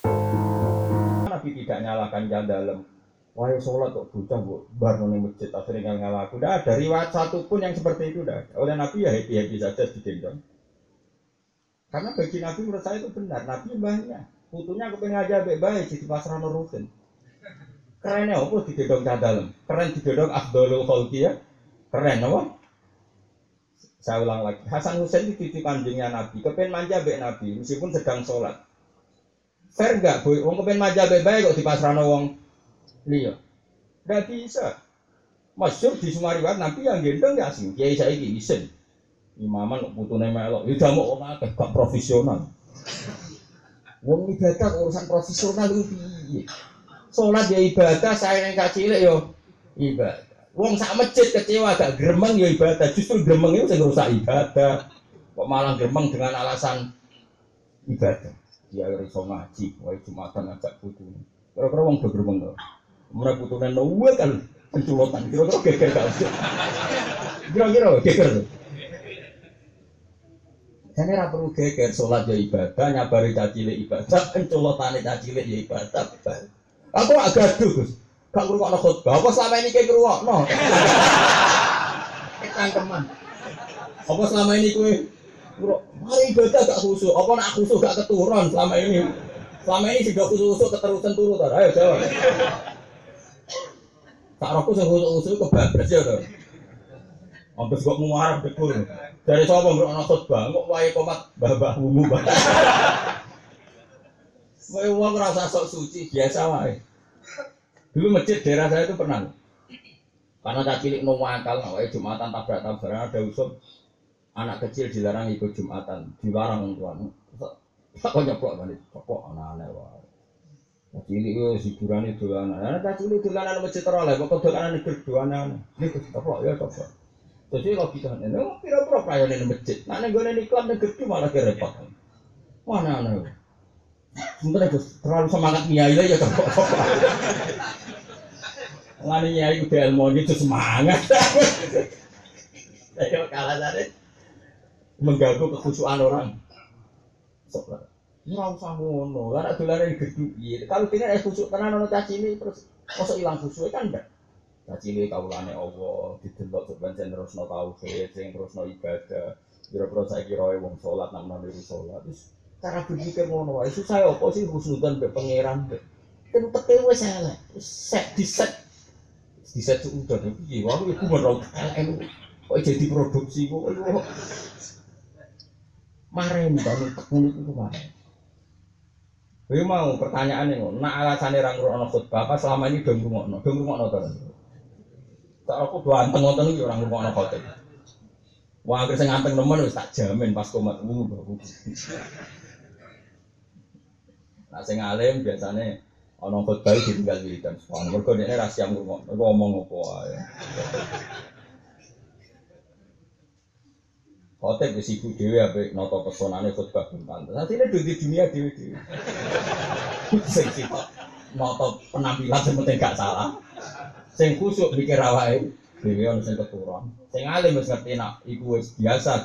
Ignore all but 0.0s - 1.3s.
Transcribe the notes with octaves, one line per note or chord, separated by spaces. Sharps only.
G#1 A4
G#2 E3
G#1
G#2 E3